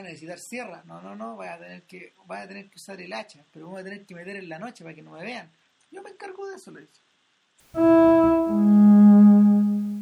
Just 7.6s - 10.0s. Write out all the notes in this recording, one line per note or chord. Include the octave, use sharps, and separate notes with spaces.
E4
G#3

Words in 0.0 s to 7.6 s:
a necesitar sierra. No, no, no, vaya a tener que, vaya a tener que usar el hacha, pero vamos a tener que meter en la noche para que no me vean. Yo me encargo de eso, le dice. O